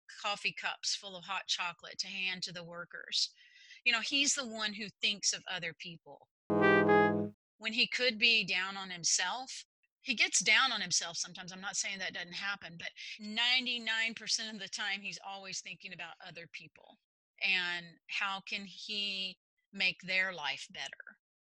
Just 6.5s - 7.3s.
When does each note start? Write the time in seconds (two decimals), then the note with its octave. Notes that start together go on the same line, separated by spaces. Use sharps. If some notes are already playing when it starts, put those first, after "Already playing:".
Already playing: G#2 E3 G#3
6.59 G4
6.88 G#4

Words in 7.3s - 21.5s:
When he could be down on himself, he gets down on himself sometimes. I'm not saying that doesn't happen, but 99% of the time, he's always thinking about other people and how can he make their life better.